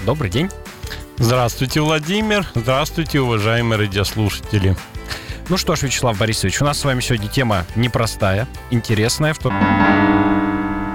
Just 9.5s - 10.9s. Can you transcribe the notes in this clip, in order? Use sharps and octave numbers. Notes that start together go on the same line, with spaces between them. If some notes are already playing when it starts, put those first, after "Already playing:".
Already playing: G2
G2
G2
G#2